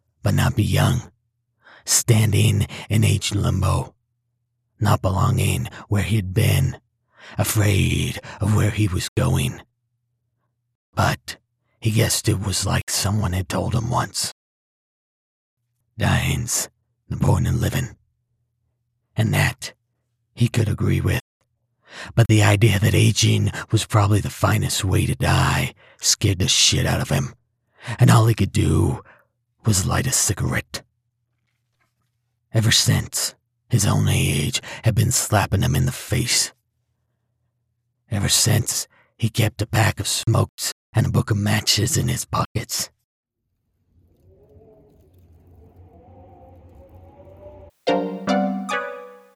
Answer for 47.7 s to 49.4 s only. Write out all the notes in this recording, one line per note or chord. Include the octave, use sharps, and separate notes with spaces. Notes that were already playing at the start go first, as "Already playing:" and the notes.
F#3 G3 D4 A#4 C5 F5
G3 B3 C4 D5 F5 F#5
B4 C#5 D5 G#5 D6 D#6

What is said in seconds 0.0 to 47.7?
but not be young, standing in age limbo, not belonging where he'd been, afraid of where he was going. But he guessed it was like someone had told him once. Dying's point in living. And that he could agree with. But the idea that aging was probably the finest way to die scared the shit out of him, and all he could do was light a cigarette. Ever since, his own age had been slapping him in the face. Ever since, he kept a pack of smokes and a book of matches in his pockets.